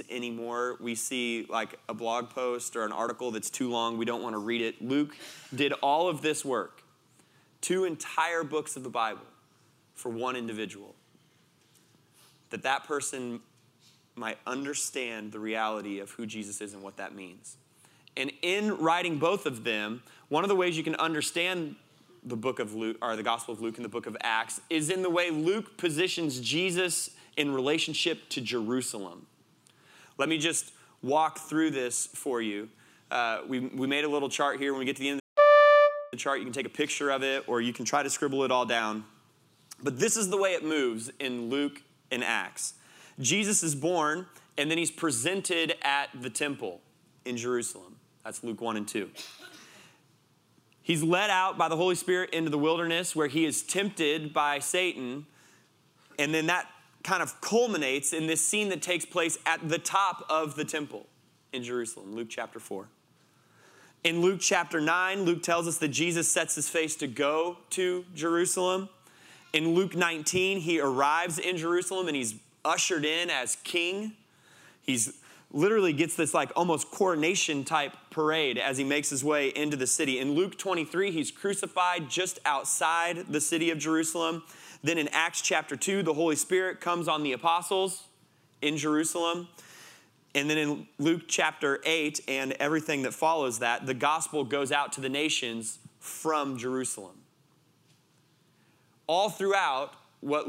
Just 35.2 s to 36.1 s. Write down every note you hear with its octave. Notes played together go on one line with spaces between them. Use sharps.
D5